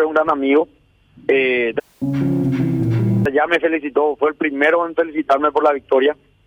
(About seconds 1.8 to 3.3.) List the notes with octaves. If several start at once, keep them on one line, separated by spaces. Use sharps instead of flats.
C#3
F3
C3
E3
A#2
G3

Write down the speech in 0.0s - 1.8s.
un gran amigo. Eh,